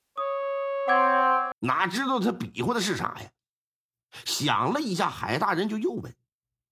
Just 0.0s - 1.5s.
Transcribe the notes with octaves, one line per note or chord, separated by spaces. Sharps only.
C#5 D#6
C4 F#5 D6 G#6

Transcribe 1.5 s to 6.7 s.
哪知道他比划的是啥呀？想了一下，海大人就又问